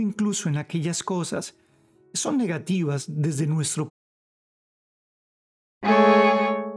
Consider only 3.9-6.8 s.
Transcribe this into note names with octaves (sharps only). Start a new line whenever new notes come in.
G#3 A3 G#4 C#5